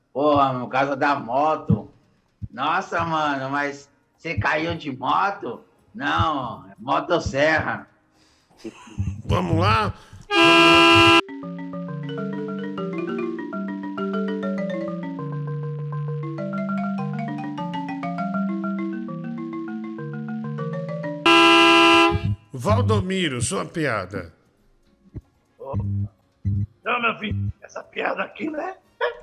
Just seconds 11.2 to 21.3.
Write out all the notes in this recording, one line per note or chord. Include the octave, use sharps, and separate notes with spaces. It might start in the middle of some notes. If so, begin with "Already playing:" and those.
Already playing: G4
C#4
F3
C#4
F3
D3
C#4
A#4
G3 A4
D4
A4
G3
D4 A#4
F3 G4
E4
F4
A#3 G4
E4 F4
D4
G3
D4
D4
G3 G4
G3 A4
D4 A4
G3 C#5
F3 D5
E4 C#5
D5
F3
C#4
D3
D3
D3
D3
D3
D3
D3
E4
G3 D5
G3 E5
G3
F5
G3
D3 G5
A3
F5
D4
G5
D4
F3 A5
C#4 A5
C#4 G5
F3 F5
G3 F5
G3
E4
G3
E4
A#3
E3
A#3
E4
E4
A3
E4
D3
A3
A3
D3
E3 A#4
E3 C#5
E3 D5
D4 D5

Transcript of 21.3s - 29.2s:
Valdomiro, sua piada. Então, meu filho, essa piada aqui, né?